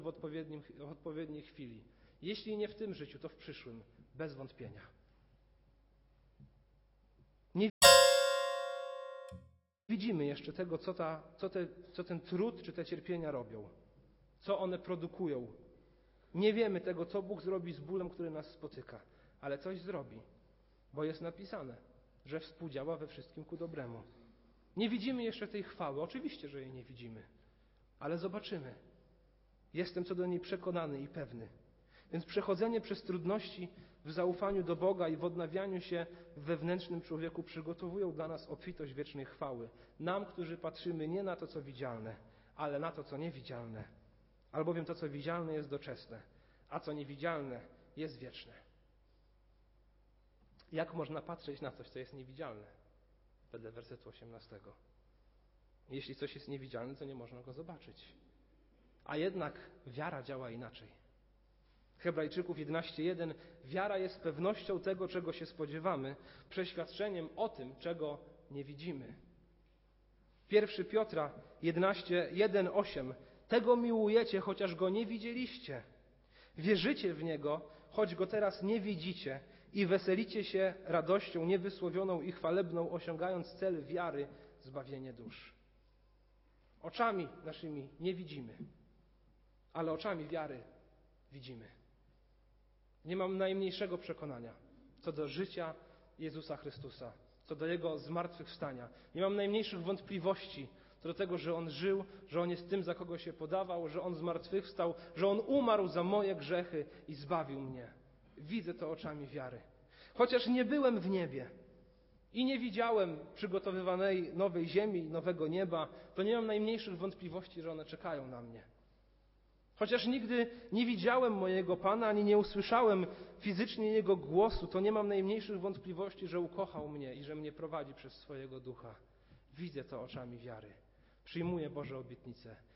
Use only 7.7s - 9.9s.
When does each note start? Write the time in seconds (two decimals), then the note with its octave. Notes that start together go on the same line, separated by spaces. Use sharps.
7.82 C5 C#5 F5 A#5 C#6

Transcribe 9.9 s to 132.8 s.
widzimy jeszcze tego, co, ta, co, te, co ten trud czy te cierpienia robią, co one produkują nie wiemy tego, co Bóg zrobi z bólem, który nas spotyka, ale coś zrobi, bo jest napisane, że współdziała we wszystkim ku dobremu. Nie widzimy jeszcze tej chwały, oczywiście, że jej nie widzimy, ale zobaczymy. Jestem co do niej przekonany i pewny. Więc przechodzenie przez trudności w zaufaniu do Boga i w odnawianiu się w wewnętrznym człowieku przygotowują dla nas obfitość wiecznej chwały. Nam, którzy patrzymy nie na to, co widzialne, ale na to, co niewidzialne. Albowiem to, co widzialne, jest doczesne, a co niewidzialne, jest wieczne. Jak można patrzeć na coś, co jest niewidzialne? Wedle wersetu 18. Jeśli coś jest niewidzialne, to nie można go zobaczyć. A jednak wiara działa inaczej. Hebrajczyków 11:1 Wiara jest pewnością tego, czego się spodziewamy, przeświadczeniem o tym, czego nie widzimy. 1 Piotra 11:1-8 Tego miłujecie, chociaż go nie widzieliście. Wierzycie w niego, choć go teraz nie widzicie i weselicie się radością niewysłowioną i chwalebną, osiągając cel wiary, zbawienie dusz. Oczami naszymi nie widzimy, ale oczami wiary widzimy. Nie mam najmniejszego przekonania co do życia Jezusa Chrystusa, co do Jego zmartwychwstania. Nie mam najmniejszych wątpliwości co do tego, że On żył, że On jest tym, za kogo się podawał, że On zmartwychwstał, że On umarł za moje grzechy i zbawił mnie. Widzę to oczami wiary. Chociaż nie byłem w niebie i nie widziałem przygotowywanej nowej ziemi, nowego nieba, to nie mam najmniejszych wątpliwości, że one czekają na mnie. Chociaż nigdy nie widziałem mojego Pana, ani nie usłyszałem fizycznie Jego głosu, to nie mam najmniejszych wątpliwości, że ukochał mnie i że mnie prowadzi przez swojego ducha. Widzę to oczami wiary. Przyjmuję Boże obietnice